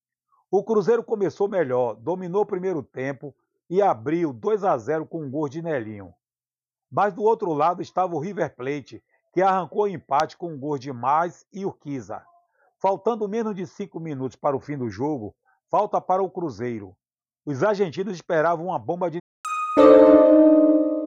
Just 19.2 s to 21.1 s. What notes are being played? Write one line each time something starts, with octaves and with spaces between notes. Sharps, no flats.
D#6
D4 D#4 A4 C5 D5 D#5
D4